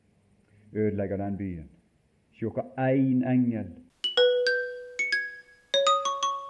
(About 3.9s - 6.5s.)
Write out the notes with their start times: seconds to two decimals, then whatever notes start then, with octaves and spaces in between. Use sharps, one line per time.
4.04 F#7
4.17 B4
4.47 G6
4.99 C#7
5.12 G#6
5.74 C#5
5.87 D#6
6.05 C#6
6.23 C#6